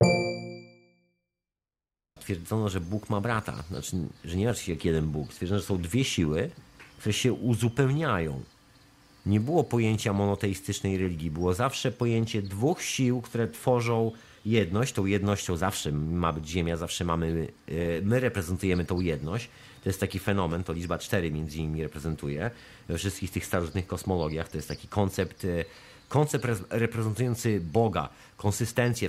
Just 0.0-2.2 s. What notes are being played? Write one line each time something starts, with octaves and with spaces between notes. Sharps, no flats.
A#2 F3 D7